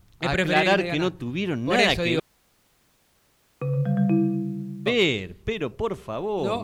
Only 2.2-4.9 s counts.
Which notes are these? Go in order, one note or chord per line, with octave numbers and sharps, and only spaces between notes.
C#3
D3
G3
G3
E4